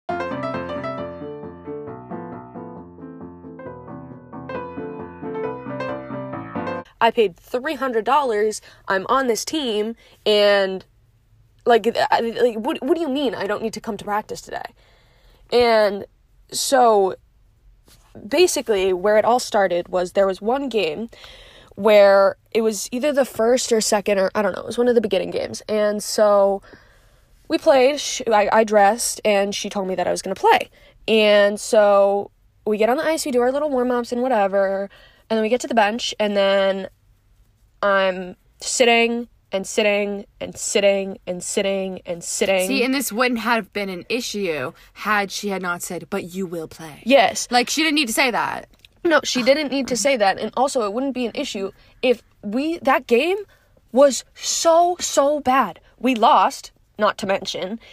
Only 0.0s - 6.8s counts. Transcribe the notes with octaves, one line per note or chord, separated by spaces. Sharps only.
F2 F4
C5
C3 G3 D5
E5
F2 C5
D5
C3 G3
E5
F2 D5
D3 A3
F2
D3 A3
B1
A2 F3 B3
B1
A2 F3 B3
F2
E3 A3 C4
F2
E3 A3 C4
C5
E1 B4
E2 C3
E1
E2 C3
C5
F2 B4
D3 F3 A3 C4
F2
D3 F3 A3 C4
A4
C2 B4
C3 G3
C5
C2 D5
C3 G3
A1
G2 F3 B3
C5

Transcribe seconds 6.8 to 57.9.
I paid $300. I'm on this team and like, like what what do you mean I don't need to come to practice today?" And so basically where it all started was there was one game where it was either the first or second or I don't know, it was one of the beginning games. And so we played, she, I, I dressed, and she told me that I was going to play. And so we get on the ice, we do our little warm ups and whatever, and then we get to the bench, and then I'm sitting and sitting and sitting and sitting and sitting. See, and this wouldn't have been an issue had she had not said, but you will play. yes. Like, she didn't need to say that. No, she didn't need to say that. And also, it wouldn't be an issue if we, that game was so, so bad. We lost, not to mention.